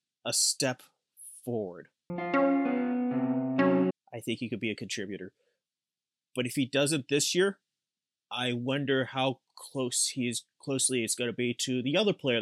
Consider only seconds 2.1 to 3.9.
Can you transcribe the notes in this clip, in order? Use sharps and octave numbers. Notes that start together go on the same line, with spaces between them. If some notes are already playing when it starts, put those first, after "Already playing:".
Already playing: F3
F4
C#4
B3
C3
F#3 C#4